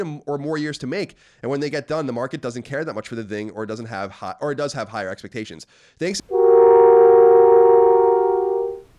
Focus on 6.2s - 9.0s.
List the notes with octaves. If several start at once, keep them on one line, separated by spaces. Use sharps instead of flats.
F#4 G4 A#4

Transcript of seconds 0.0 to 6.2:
to, or more years to make. And when they get done, the market doesn't care that much for the thing or doesn't have high, or it does have higher expectations. Thanks